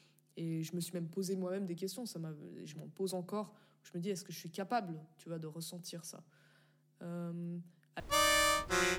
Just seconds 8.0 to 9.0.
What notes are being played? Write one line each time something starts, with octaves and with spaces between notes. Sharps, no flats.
D#4 D5
F3 F#3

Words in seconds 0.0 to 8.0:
Et je me suis même posé moi-même des questions. Ça je m'en pose encore. Je me dis, est-ce que je suis capable, tu vois, de ressentir ça? Euh,